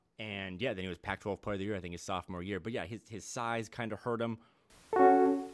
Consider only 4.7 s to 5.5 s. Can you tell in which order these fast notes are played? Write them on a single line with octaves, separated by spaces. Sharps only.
A4 F#4 C#4